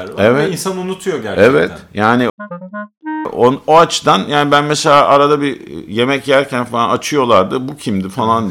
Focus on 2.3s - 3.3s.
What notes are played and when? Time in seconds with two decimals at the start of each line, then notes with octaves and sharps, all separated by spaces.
2.40 G#3
2.51 F3
2.61 F#3
2.72 G#3
3.05 D#4